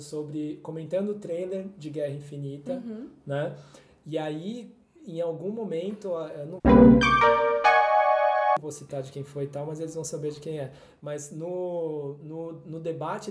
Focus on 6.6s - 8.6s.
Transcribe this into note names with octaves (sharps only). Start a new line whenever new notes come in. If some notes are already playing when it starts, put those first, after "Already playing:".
B1 C#3 G3 A#3 C4 B4
C#6 D6 G6
A#4 D5
D5 D#5 F#5 G#5 C#6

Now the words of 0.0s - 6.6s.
sobre. comentando o trailer de Guerra Infinita, Uhum. né? E aí, em algum momento, eu não